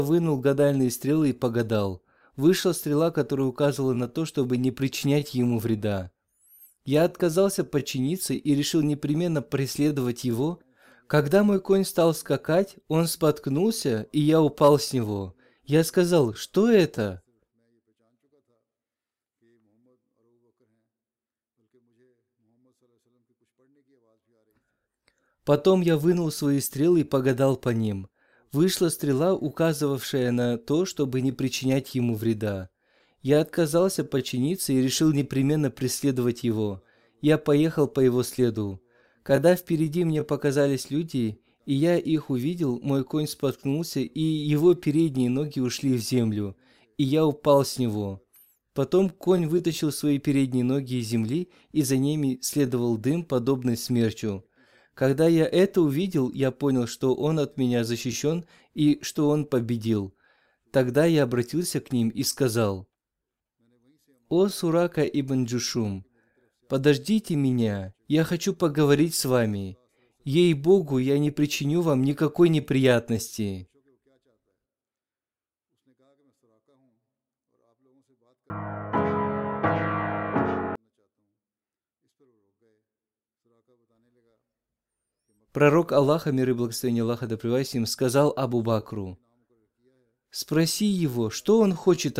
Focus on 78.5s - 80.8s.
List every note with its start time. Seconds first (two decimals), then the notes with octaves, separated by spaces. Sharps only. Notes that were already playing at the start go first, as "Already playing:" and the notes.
Already playing: G#1 G#2 E3
78.93 F#2 C#3 E3 G#3 B5
79.63 G#1 G#2 E3
80.34 F#1 F#2 C#3 F#3 A3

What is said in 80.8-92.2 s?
Пророк Аллаха, мир и благословение Аллаха, да им, сказал Абу Бакру, «Спроси его, что он хочет